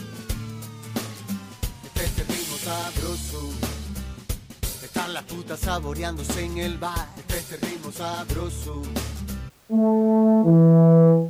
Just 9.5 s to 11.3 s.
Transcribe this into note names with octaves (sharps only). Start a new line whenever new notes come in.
A3
E3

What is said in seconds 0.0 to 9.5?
Este ritmo sabroso. Están las putas saboreándose en el bar. Este ritmo sabroso.